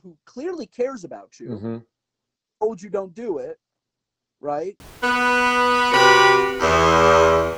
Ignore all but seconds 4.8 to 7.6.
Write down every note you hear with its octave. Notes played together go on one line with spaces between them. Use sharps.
B3 B4
C3 F#4 G4 B4
E2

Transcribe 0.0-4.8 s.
who clearly cares about you, hmm told you don't do it. Right.